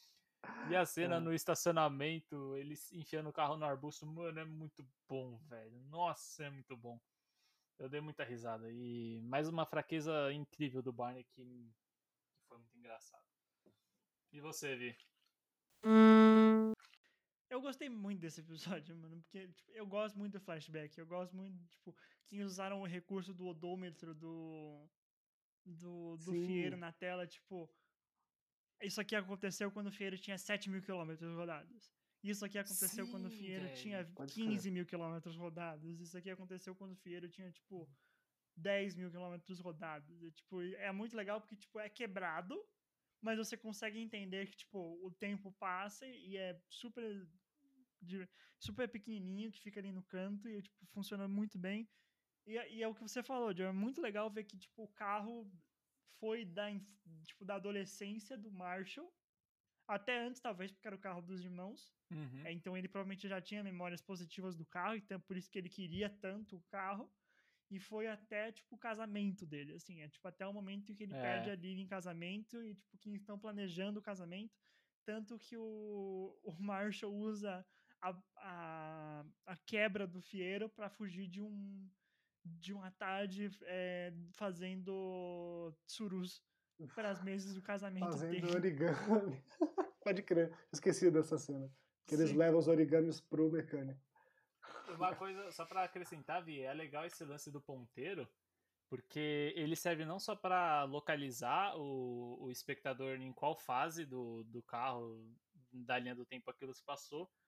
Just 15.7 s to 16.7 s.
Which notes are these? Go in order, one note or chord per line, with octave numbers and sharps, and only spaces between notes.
A3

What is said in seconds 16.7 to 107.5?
Eu gostei muito desse episódio, mano, porque tipo, eu gosto muito do flashback. Eu gosto muito, tipo, que eles usaram o recurso do odômetro do. do, do Sim. Fieiro na tela, tipo. Isso aqui aconteceu quando o Fieiro tinha 7 mil quilômetros rodados. Isso aqui aconteceu quando o Sim, Fieiro velho. tinha Pode 15 mil quilômetros rodados. Isso aqui aconteceu quando o Fieiro tinha, tipo, 10 mil quilômetros rodados. É, tipo, é muito legal porque, tipo, é quebrado, mas você consegue entender que, tipo, o tempo passa e é super, de- super pequenininho, que fica ali no canto e, tipo, funciona muito bem. E, é- e é o que você falou, Joe. É muito legal ver que, tipo, o carro foi da, tipo, da adolescência do Marshall. Até antes, talvez, porque era o carro dos irmãos. Uhum. É, então ele provavelmente já tinha memórias positivas do carro, então por isso que ele queria tanto o carro. E foi até, tipo, o casamento dele, assim. É, tipo, até o momento em que ele É. perde a Lily em casamento e, tipo, que estão planejando o casamento. Tanto que o, o Marshall usa a, a, a quebra do Fiero para fugir de um de uma tarde é, fazendo surus para as mesas do casamento Fazendo dele. origami. Pode crer, esqueci dessa cena. Que eles Sim. levam os origamis pro mecânico. Uma coisa, só pra acrescentar, Vi, é legal esse lance do ponteiro, porque ele serve não só pra localizar o, o espectador em qual fase do, do carro, da linha do tempo aquilo se passou,